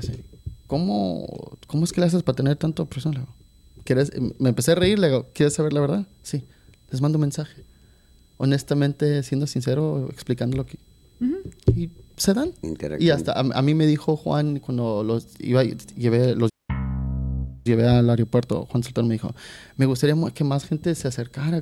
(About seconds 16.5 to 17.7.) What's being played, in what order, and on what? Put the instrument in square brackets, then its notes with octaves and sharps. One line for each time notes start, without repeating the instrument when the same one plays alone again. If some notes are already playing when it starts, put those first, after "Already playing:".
[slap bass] C2